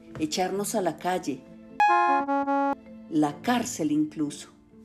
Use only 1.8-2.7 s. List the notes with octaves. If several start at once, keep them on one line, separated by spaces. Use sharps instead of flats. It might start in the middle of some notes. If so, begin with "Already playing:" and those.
Already playing: G#5
F4
C#4
C#4
C#4